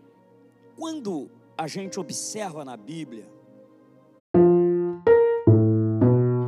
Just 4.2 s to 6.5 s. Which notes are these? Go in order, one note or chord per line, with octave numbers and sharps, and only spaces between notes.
F3
A#4
A2
B2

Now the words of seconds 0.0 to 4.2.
Quando a gente observa na Bíblia